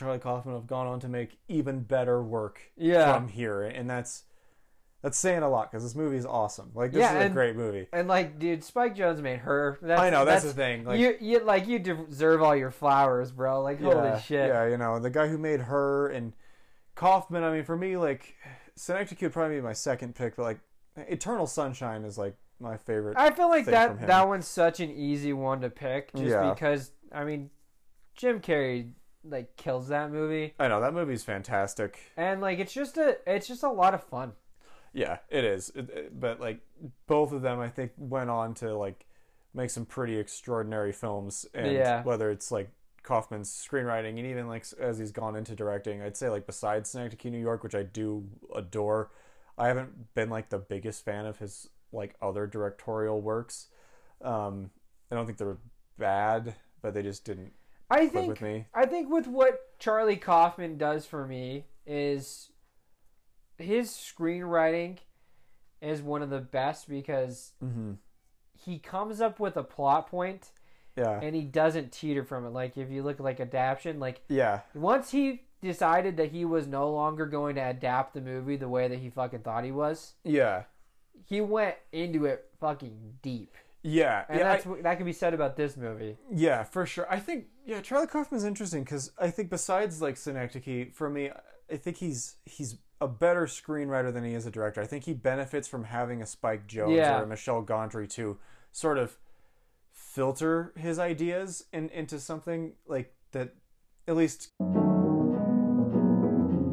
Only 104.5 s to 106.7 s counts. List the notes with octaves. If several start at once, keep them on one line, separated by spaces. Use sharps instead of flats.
F#2
D#3 F#3 A3 C#4
F#2
D#3 F#3 A3 C#4
B2
G#3 B3
B2
G#3 B3
A#2
F#3 B3 E4 G#4
A#2
F#3 B3 E4 G#4
F2
C#3 F3